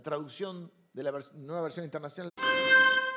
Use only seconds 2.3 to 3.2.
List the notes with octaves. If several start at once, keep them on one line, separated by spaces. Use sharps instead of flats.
C5 G6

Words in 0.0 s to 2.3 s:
traducción de la nueva versión internacional